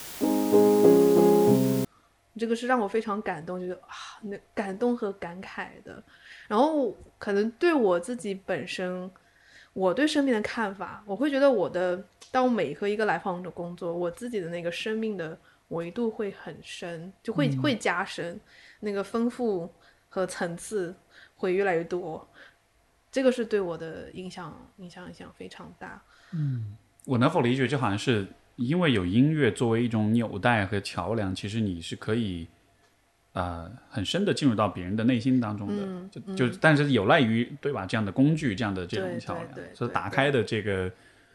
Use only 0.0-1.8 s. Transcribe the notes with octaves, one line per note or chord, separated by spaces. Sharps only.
G#3 C4 D#4 G#4
G#3 C4 D#4 G#4
F3 G#3 C#4 G#4
F3 G#3 C#4 G#4
C3 G3 C4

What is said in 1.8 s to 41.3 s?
这个是让我非常感动，就是啊，那感动和感慨的。然后可能对我自己本身，我对生命的看法，我会觉得我的，当我每和一个来访者工作，我自己的那个生命的维度会很深，就会会加深，那个丰富和层次会越来越多。这个是对我的影响，影响影响非常大。嗯我能否理解，就好像是因为有音乐作为一种纽带和桥梁，其实你是可以，呃，很深的进入到别人的内心当中的，嗯就就但是有赖于对吧这样的工具，这样的这种桥梁对对，所以打开的这个